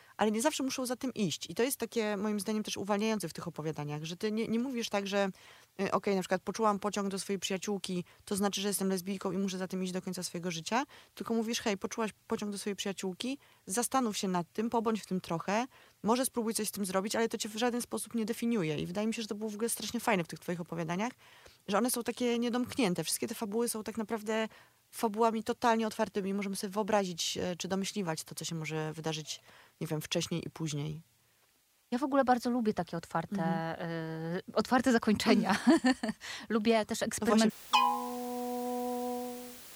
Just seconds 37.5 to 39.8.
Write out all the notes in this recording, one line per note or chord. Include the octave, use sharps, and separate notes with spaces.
B3 G#5 B5 C6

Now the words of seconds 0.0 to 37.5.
ale nie zawsze muszą za tym iść. I to jest takie, moim zdaniem, też uwalniające w tych opowiadaniach, że ty nie, nie mówisz tak, że y, okej, na przykład poczułam pociąg do swojej przyjaciółki, to znaczy, że jestem lesbijką i muszę za tym iść do końca swojego życia, tylko mówisz, hej, poczułaś pociąg do swojej przyjaciółki, zastanów się nad tym, pobądź w tym trochę, może spróbuj coś z tym zrobić, ale to cię w żaden sposób nie definiuje. I wydaje mi się, że to było w ogóle strasznie fajne w tych twoich opowiadaniach, że one są takie niedomknięte. Wszystkie te fabuły są tak naprawdę fabułami totalnie otwartymi. Możemy sobie wyobrazić, e, czy domyśliwać to, co się może wydarzyć, nie wiem, wcześniej i później. Ja w ogóle bardzo lubię takie otwarte, y, otwarte zakończenia. lubię też No właśnie, eksperymentować.